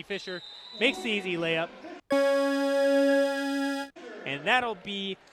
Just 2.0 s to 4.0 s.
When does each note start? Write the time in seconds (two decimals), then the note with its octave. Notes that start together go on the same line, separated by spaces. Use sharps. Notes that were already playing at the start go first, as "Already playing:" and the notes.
2.11 C#4 C#5 G#6